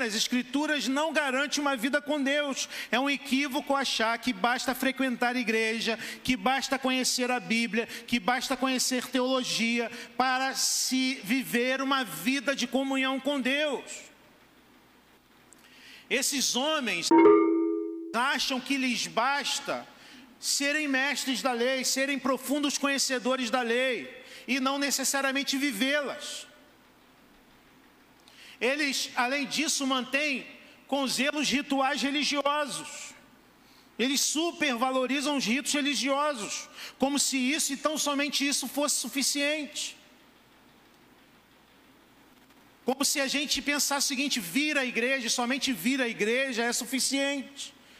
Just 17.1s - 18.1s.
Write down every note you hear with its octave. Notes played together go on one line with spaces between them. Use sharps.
E4
G4
G#4